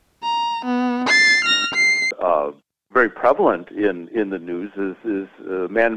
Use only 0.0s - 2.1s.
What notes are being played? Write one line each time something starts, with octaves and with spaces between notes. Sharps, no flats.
A#5
B3
A6 C7
F6 A#6
C7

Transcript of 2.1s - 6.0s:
uh, very prevalent in in the news is is a man